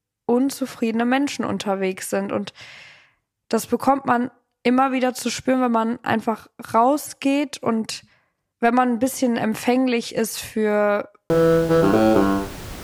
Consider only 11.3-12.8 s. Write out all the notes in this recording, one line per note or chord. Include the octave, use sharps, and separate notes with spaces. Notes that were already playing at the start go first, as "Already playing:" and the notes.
Already playing: E3
E3
G2
A2
G2